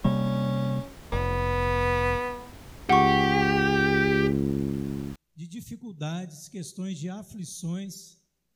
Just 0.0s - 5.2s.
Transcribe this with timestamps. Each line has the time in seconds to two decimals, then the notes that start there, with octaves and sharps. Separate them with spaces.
0.05 C3 G3 A#3 C#4
1.13 F1 B3
2.89 C#2 G4 F#5 C#6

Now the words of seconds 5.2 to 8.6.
de dificuldades, questões de aflições